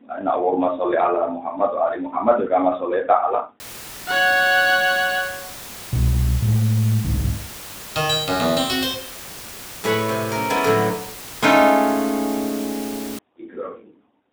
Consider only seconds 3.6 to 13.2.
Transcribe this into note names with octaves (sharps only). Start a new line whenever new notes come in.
C#5 F#5
C2 B2
A2 G#3
G1 C2 G#2
D#3
G5
F#2
E2
C4
F#4
C5
A2 A3 G#4 B4 C#5 B5
C3
C#4 A#4
G#3 B3 C#4 E4 D5 D#5
A2 D3 F#3
G#3 A3 C#4 D#4 F4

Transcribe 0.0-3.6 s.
Nah, Allahumma sholli ala Muhammad wa ali Muhammad juga ma sholli ta'ala